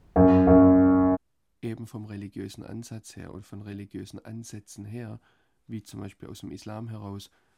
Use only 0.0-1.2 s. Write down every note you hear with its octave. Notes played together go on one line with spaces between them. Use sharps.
F#2
F#2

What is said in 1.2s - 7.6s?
eben vom religiösen Ansatz her und von religiösen Ansätzen her, wie zum Beispiel aus dem Islam heraus,